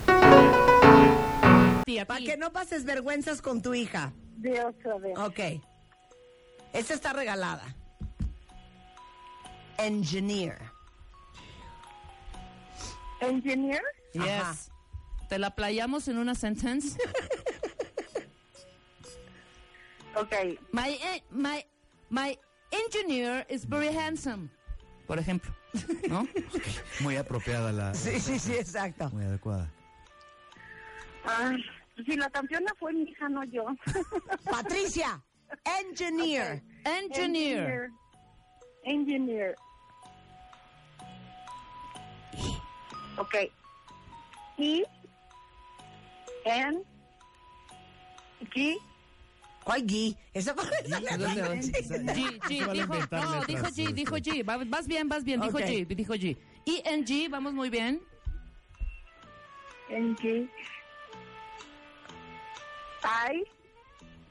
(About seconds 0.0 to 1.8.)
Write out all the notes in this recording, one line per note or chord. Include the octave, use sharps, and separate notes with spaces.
F#4
E2 C#3 A3 F#4
C#5
B4
B4
B4
E2 C#3 A3 A4
E2 B2 F#3